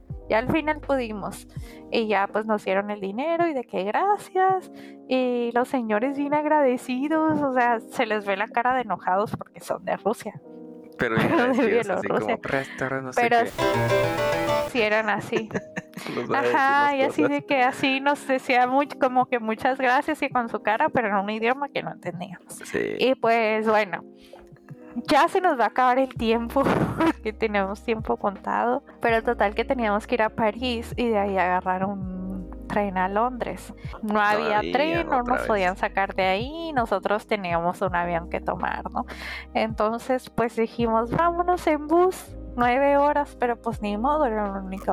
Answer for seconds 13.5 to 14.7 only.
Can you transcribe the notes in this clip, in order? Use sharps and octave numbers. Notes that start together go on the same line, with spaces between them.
G3 C4 E4
A#2
G3 C4 E4
E3
A3 D4
E3
A3 D4